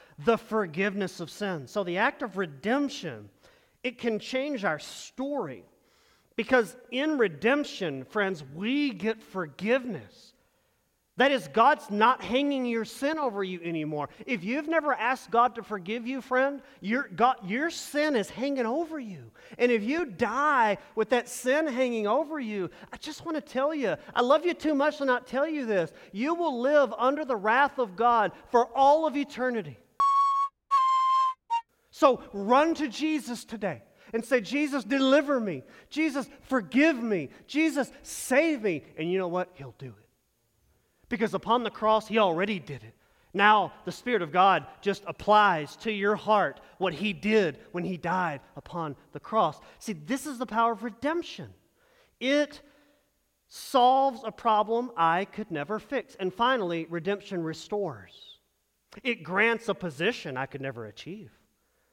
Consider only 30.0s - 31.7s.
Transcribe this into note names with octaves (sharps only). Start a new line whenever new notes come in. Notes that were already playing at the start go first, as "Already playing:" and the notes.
Already playing: C#6
C#6
C6
A#5